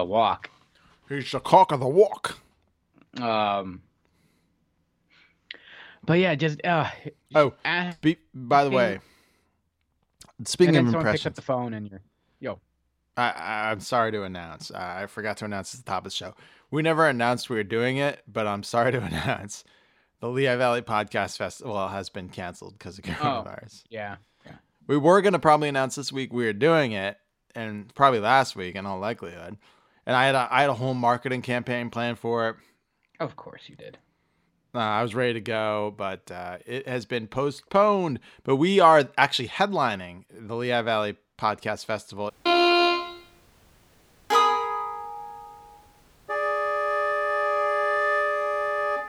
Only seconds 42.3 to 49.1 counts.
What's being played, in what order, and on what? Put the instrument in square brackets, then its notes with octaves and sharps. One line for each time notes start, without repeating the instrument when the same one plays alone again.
[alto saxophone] F4
[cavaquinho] G#4 A#4 B5 D#6
[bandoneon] G#4 D5